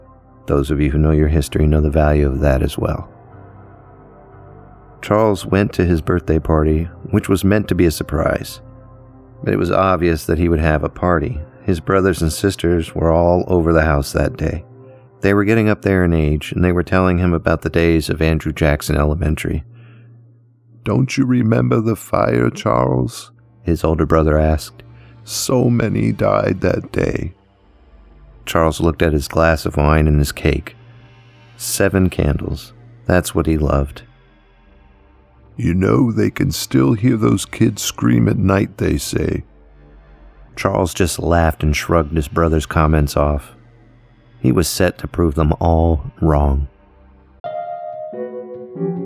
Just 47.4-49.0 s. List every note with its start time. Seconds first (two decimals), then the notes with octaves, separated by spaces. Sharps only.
47.44 D#5 F5
48.13 A3 F#4 B4
48.75 E3 F3 C#4 F#4 G4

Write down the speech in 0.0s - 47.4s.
Those of you who know your history know the value of that as well. Charles went to his birthday party, which was meant to be a surprise. But it was obvious that he would have a party. His brothers and sisters were all over the house that day. They were getting up there in age, and they were telling him about the days of Andrew Jackson Elementary. Don't you remember the fire, Charles? His older brother asked. So many died that day. Charles looked at his glass of wine and his cake. Seven candles. That's what he loved. You know, they can still hear those kids scream at night, they say. Charles just laughed and shrugged his brother's comments off. He was set to prove them all wrong.